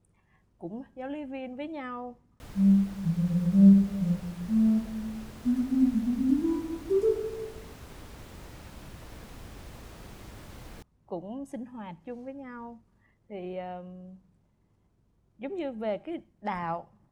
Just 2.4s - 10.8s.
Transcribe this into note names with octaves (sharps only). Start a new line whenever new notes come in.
G3
E3
F3
F3
F3
G3
F3
A3
B3
B3
C4
B3
A3
B3
C4
D4
E4
G4
A4